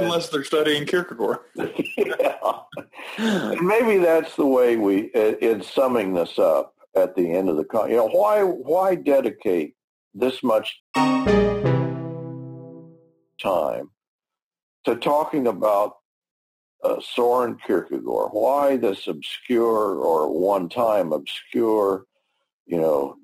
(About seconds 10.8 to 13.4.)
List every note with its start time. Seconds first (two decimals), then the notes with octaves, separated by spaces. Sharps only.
10.94 D3 C4 D#5 A#5 C#6 E7
11.25 A#1 G3 G#4 D5 D#5
11.64 C3 E3